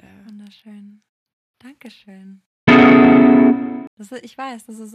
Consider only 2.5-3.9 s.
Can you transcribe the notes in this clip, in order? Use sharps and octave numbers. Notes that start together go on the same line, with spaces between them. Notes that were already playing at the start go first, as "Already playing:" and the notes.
B3 C#4 E4 F#4 G#4 A4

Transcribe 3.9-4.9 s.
Das ist, ich weiß, das ist